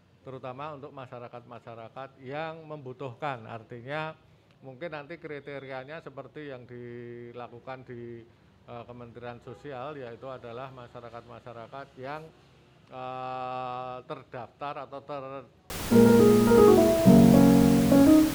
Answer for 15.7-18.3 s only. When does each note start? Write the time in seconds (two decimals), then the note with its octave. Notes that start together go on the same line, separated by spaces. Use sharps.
15.91 A#2 G#3 A#4
16.06 A#4
16.19 G#4
16.47 A#4
16.58 G#4
16.68 F#4
16.77 E4
17.05 D#2 C#3 F#3 A#3
17.34 C#4
17.92 C#4
18.06 D#4